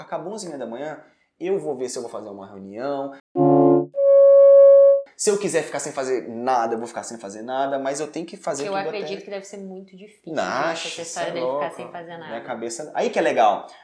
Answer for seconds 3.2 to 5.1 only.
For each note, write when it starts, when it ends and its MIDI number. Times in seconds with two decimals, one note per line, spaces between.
3.37 3.78 50
3.37 3.78 61
3.37 3.78 65
3.97 4.96 73